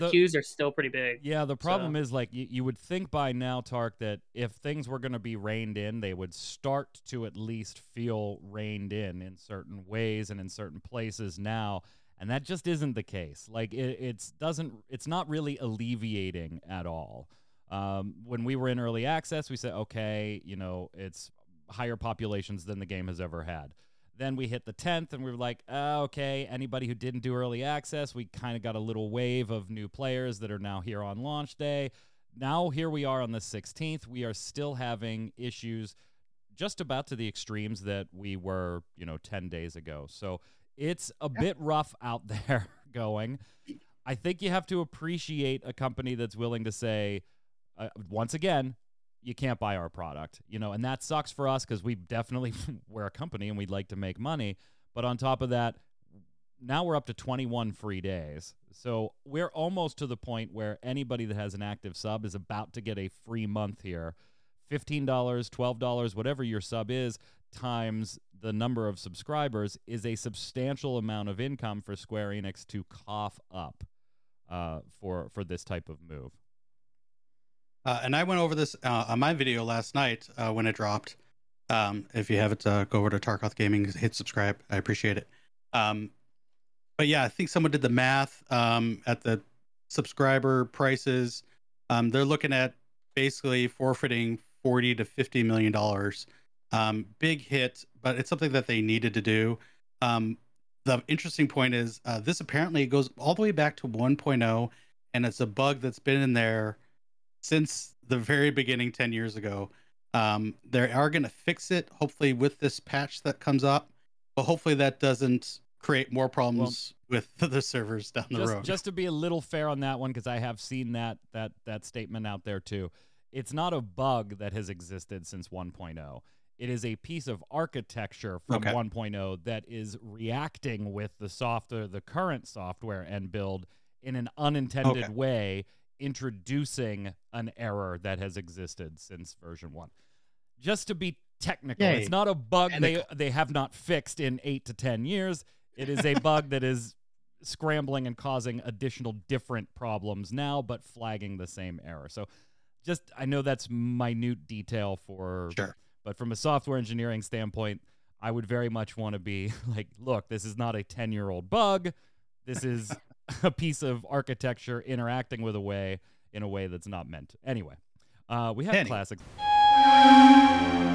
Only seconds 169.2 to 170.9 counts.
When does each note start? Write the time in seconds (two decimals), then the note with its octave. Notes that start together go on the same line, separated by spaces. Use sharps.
169.41 G#5
169.69 C4 C#4 G5
170.44 F2